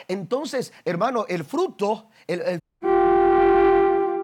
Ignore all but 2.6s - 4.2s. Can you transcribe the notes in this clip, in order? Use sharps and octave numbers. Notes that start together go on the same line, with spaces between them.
F4 G4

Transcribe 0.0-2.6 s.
entonces, hermano, el fruto, el,